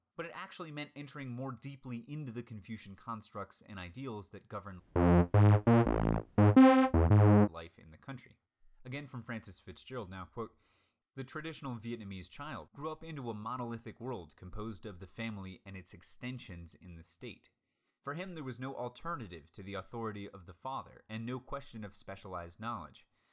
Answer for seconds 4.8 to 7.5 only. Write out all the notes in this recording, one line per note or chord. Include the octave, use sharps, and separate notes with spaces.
F2
G#2
A#2
A1
G#2
C4
E2
G#2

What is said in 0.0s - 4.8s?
But it actually meant entering more deeply into the Confucian constructs and ideals that govern